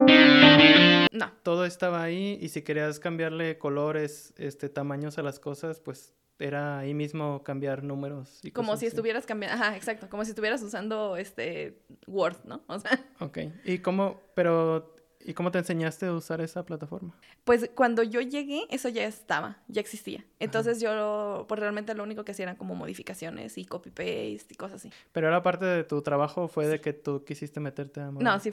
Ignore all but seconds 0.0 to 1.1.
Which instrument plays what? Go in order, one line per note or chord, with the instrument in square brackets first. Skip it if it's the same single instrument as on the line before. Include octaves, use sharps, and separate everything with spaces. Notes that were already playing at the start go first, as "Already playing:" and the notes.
Already playing: [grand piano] C4 D4
[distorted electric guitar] D#3
D3
[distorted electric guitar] D#3 [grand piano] D4
[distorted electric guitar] D#3
F3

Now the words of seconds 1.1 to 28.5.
No. Todo estaba ahí y si querías cambiarle colores, este, tamaños a las cosas, pues era ahí mismo cambiar números. Y como si estuvieras cambiando, ajá, exacto, como si estuvieras usando este Word, ¿no? O sea. Ok. ¿Y cómo, pero ¿Y cómo te enseñaste a usar esa plataforma? Pues cuando yo llegué, eso ya estaba, ya existía. Entonces yo, pues realmente lo único que hacía eran como modificaciones y copy-paste y cosas así. ¿Pero era parte de tu trabajo fue de que tú quisiste meterte a No, sí